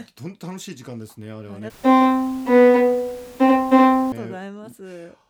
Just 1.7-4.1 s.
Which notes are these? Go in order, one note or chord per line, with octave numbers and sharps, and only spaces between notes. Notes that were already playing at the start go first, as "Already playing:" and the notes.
C4
B3
C4
C4